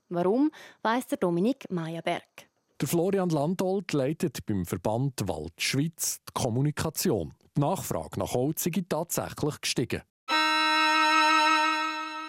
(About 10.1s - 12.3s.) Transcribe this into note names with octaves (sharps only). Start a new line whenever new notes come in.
D#4 E6